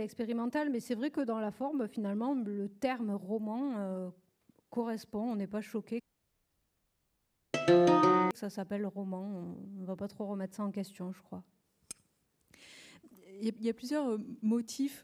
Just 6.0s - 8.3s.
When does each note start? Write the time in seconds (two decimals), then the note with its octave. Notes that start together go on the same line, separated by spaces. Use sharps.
7.54 E5
7.68 F3
7.87 D#4
8.03 F#3